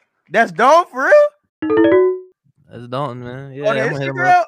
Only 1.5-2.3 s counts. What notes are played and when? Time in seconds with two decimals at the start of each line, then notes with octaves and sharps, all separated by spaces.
1.62 D#4
1.70 A4
1.77 E4
1.84 D5
1.92 F#4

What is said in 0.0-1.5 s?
That's Dawn for real?